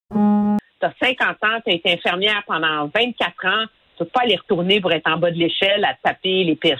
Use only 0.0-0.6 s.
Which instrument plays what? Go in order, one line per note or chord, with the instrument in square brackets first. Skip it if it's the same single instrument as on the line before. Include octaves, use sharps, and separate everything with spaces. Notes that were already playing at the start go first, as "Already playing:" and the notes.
[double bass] G#3